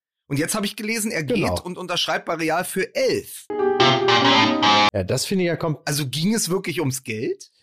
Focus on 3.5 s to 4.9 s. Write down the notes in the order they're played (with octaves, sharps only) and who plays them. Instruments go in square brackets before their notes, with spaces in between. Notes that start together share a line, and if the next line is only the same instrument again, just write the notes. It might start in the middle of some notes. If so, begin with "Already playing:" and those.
Already playing: [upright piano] D#4 G#4
G4
[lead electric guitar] C3 [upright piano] F4
[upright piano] G4
[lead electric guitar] A#2
[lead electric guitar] A#2 [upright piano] C#4
[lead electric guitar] A2
[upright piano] D#4
[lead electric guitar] G#2